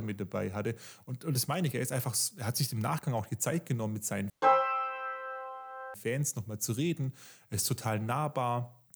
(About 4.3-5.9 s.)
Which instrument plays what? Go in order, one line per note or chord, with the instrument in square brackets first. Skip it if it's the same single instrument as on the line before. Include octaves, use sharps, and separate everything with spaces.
[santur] C5 G5 B5 E6